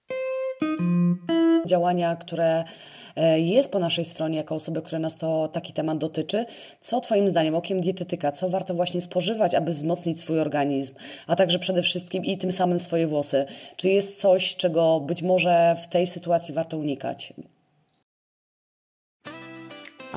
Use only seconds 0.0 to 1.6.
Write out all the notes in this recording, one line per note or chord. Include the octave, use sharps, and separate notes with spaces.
C5
D#4
F3
E4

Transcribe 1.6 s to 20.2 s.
działania, które e, jest po naszej stronie, jako osoby, które nas to taki temat dotyczy, co Twoim zdaniem, okiem dietetyka, co warto właśnie spożywać, aby wzmocnić swój organizm, a także przede wszystkim i tym samym swoje włosy? Czy jest coś, czego być może w tej sytuacji warto unikać? A